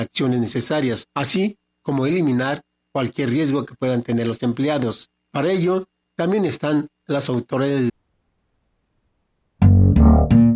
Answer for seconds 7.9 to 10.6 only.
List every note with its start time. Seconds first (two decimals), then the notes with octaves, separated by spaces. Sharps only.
9.62 F#1
9.96 D1
10.30 A#2